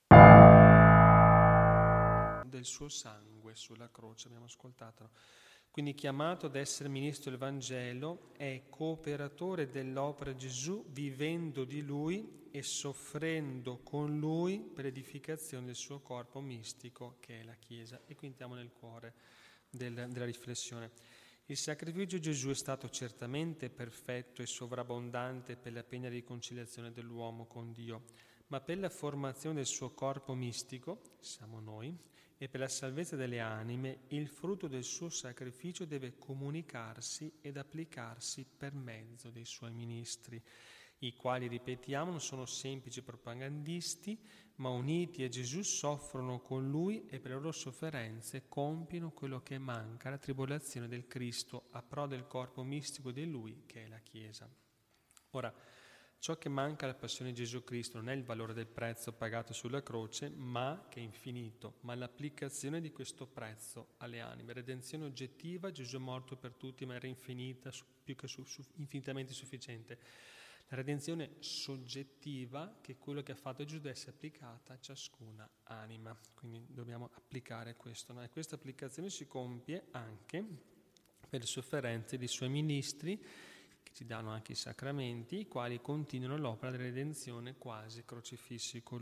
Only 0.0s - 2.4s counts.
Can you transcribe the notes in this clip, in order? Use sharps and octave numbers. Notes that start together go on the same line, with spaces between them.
A1 A2 E4 F5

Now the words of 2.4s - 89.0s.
del suo sangue sulla croce. Abbiamo ascoltato. Quindi chiamato ad essere ministro del Vangelo è cooperatore dell'opera di Gesù vivendo di lui e soffrendo con lui per l'edificazione del suo corpo mistico che è la Chiesa. E qui entriamo nel cuore del, della riflessione. Il sacrificio di Gesù è stato certamente perfetto e sovrabbondante per la piena riconciliazione dell'uomo con Dio, ma per la formazione del suo corpo mistico, siamo noi, e per la salvezza delle anime, il frutto del suo sacrificio deve comunicarsi ed applicarsi per mezzo dei suoi ministri, i quali, ripetiamo, non sono semplici propagandisti, ma uniti a Gesù soffrono con lui e per le loro sofferenze compiono quello che manca, la tribolazione del Cristo, a pro del corpo mistico di lui, che è la Chiesa. Ora, Ciò che manca alla passione di Gesù Cristo non è il valore del prezzo pagato sulla croce, ma che è infinito, ma l'applicazione di questo prezzo alle anime. Redenzione oggettiva, Gesù è morto per tutti, ma era infinita, più che su, su, infinitamente sufficiente. La redenzione soggettiva, che è quello che ha fatto Gesù, deve essere applicata a ciascuna anima. Quindi dobbiamo applicare questo. No? E questa applicazione si compie anche per le sofferenze dei suoi ministri che ci danno anche i sacramenti, i quali continuano l'opera della redenzione quasi crocifissi con